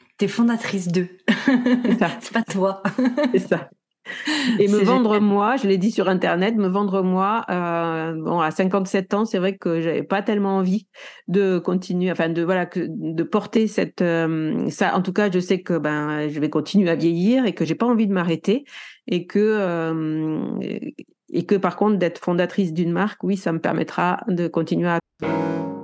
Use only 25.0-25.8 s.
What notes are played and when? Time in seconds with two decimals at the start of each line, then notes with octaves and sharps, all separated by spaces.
25.22 G#2 D#3 E3 F#3 C#4 A#4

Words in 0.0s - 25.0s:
t'es fondatrice d'eux. C'est pas toi. c'est ça. Et me vendre moi, je l'ai dit sur internet, me vendre moi, euh, bon à 57 ans, c'est vrai que j'avais pas tellement envie de continuer, enfin de voilà que de porter cette euh, ça. En tout cas, je sais que ben je vais continuer à vieillir et que j'ai pas envie de m'arrêter et que euh, et que par contre d'être fondatrice d'une marque, oui, ça me permettra de continuer à